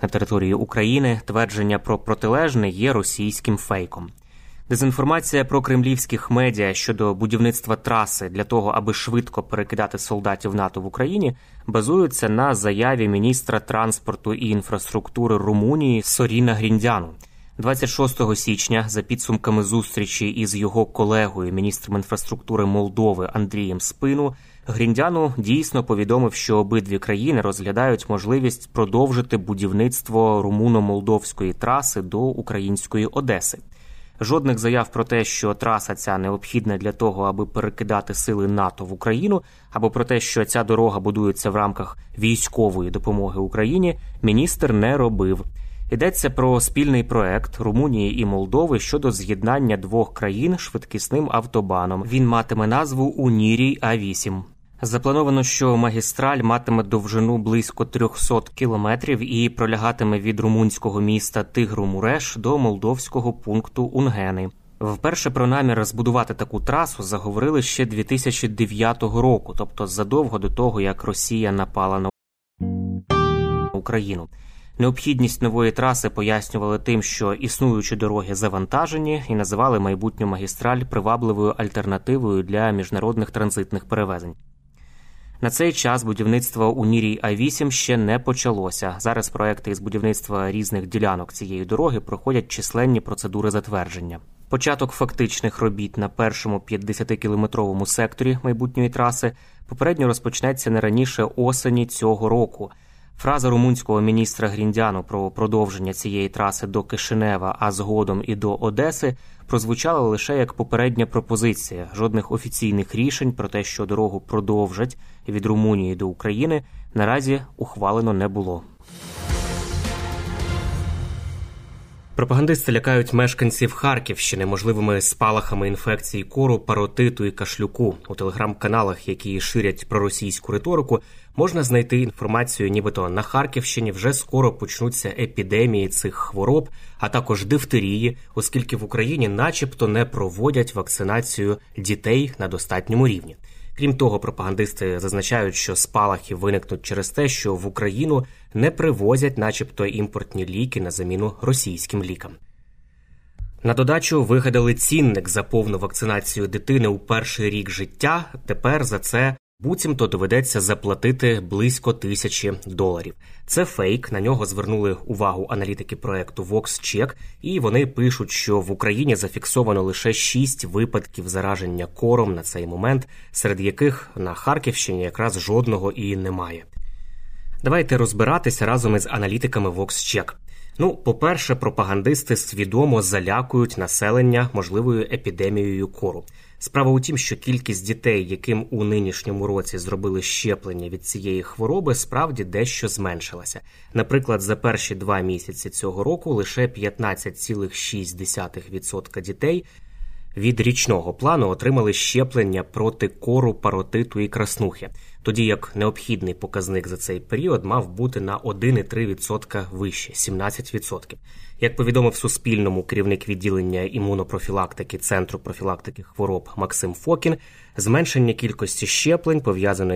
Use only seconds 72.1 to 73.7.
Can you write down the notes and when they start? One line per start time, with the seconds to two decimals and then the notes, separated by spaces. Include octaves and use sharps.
72.61 F#2 A#3
73.10 D#1 A1 D#2 G4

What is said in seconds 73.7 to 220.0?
Україну. Необхідність нової траси пояснювали тим, що існуючі дороги завантажені і називали майбутню магістраль привабливою альтернативою для міжнародних транзитних перевезень. На цей час будівництво у Нірій А 8 ще не почалося. Зараз проекти із будівництва різних ділянок цієї дороги проходять численні процедури затвердження. Початок фактичних робіт на першому 50-кілометровому секторі майбутньої траси попередньо розпочнеться не раніше осені цього року. Фраза румунського міністра Гріндяну про продовження цієї траси до Кишинева, а згодом і до Одеси, прозвучала лише як попередня пропозиція. Жодних офіційних рішень про те, що дорогу продовжать від Румунії до України, наразі ухвалено не було. Пропагандисти лякають мешканців Харківщини можливими спалахами інфекції кору, паротиту і кашлюку у телеграм-каналах, які ширять проросійську риторику, можна знайти інформацію, нібито на Харківщині вже скоро почнуться епідемії цих хвороб, а також дифтерії, оскільки в Україні, начебто, не проводять вакцинацію дітей на достатньому рівні. Крім того, пропагандисти зазначають, що спалахи виникнуть через те, що в Україну не привозять, начебто, імпортні ліки на заміну російським лікам. На додачу вигадали цінник за повну вакцинацію дитини у перший рік життя. Тепер за це буцімто доведеться заплатити близько тисячі доларів. Це фейк. На нього звернули увагу аналітики проекту VoxCheck, і вони пишуть, що в Україні зафіксовано лише шість випадків зараження кором на цей момент, серед яких на Харківщині якраз жодного і немає. Давайте розбиратися разом із аналітиками VoxCheck. Ну, по-перше, пропагандисти свідомо залякують населення можливою епідемією кору. Справа у тім, що кількість дітей, яким у нинішньому році зробили щеплення від цієї хвороби, справді дещо зменшилася. Наприклад, за перші два місяці цього року лише 15,6% дітей від річного плану отримали щеплення проти кору, паротиту і краснухи, тоді як необхідний показник за цей період мав бути на 1,3% вище 17%. Як повідомив Суспільному керівник відділення імунопрофілактики Центру профілактики хвороб Максим Фокін, зменшення кількості щеплень пов'язано